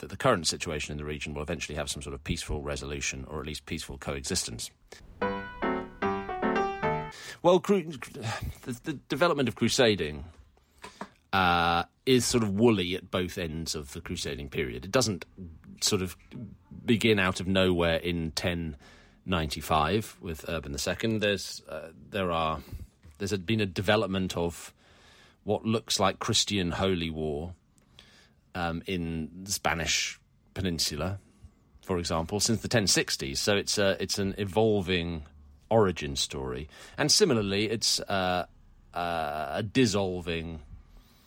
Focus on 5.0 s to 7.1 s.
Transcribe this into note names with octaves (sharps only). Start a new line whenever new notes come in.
G2 B4
F#3 A3 C4
G2 G4
F#4
F#3 A3 C4
G4
D#2 A4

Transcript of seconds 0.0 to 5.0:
that the current situation in the region will eventually have some sort of peaceful resolution or at least peaceful coexistence.